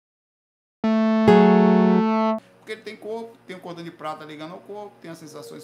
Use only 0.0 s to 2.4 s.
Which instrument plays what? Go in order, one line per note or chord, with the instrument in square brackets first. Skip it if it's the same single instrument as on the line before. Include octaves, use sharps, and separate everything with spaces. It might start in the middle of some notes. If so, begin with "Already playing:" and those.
[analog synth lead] A3
[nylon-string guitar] F#3 G#4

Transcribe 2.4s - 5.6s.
Porque ele tem corpo, tem o cordão de prata ligando ao corpo, tem as sensações